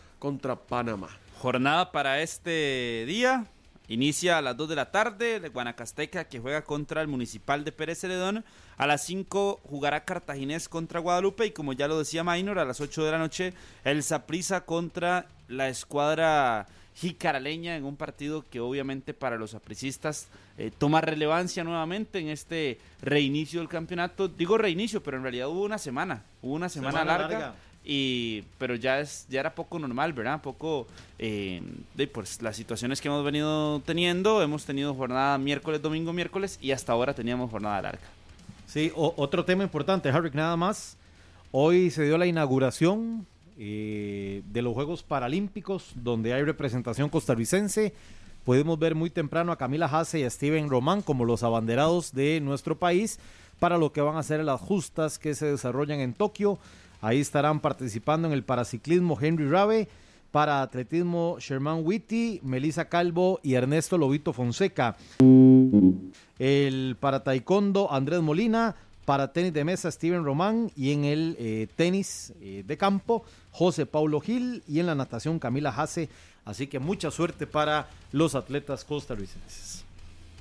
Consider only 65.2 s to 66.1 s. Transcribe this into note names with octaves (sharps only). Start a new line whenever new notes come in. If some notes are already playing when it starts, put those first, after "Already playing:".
Already playing: C3
G#2
F#2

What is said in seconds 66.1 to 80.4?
El para taekwondo Andrés Molina, para tenis de mesa Steven Román y en el eh, tenis eh, de campo José Paulo Gil y en la natación Camila Hace. Así que mucha suerte para los atletas costarricenses.